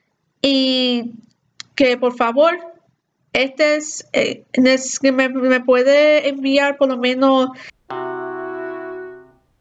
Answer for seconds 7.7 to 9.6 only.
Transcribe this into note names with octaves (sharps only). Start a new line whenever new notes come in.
C3 E4 F#4